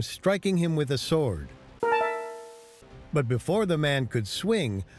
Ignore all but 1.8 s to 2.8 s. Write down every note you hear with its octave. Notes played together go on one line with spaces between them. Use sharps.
A#4
A5
E5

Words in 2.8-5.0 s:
But before the man could swing,